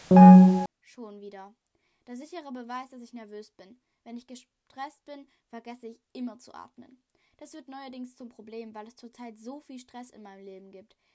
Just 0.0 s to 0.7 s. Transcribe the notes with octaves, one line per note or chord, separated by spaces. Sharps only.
F#3
G#5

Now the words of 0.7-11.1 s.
Schon wieder. Der sichere Beweis, dass ich nervös bin. Wenn ich gestresst bin, vergesse ich immer zu atmen. Das wird neuerdings zum Problem, weil es zurzeit so viel Stress in meinem Leben gibt.